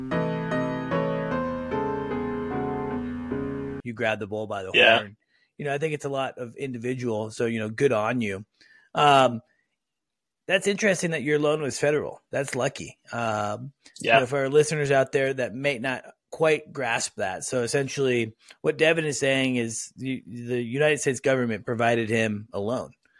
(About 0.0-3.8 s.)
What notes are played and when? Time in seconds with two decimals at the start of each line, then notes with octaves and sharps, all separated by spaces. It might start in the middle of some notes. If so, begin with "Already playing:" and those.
Already playing: C3
0.11 E3 A3 D#5
0.51 C3 D#5
0.91 E3 A3 C#5
1.31 E2 C5
1.71 C#3 G#3 A4
2.11 E2 G#4
2.51 C#3 G#3 F#4
2.90 E2
3.31 C#3 G#3